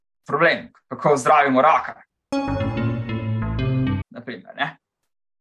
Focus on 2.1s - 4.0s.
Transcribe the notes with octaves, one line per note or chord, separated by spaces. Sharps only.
C#4
G1
A2
A#2
A2
A1
C3
G2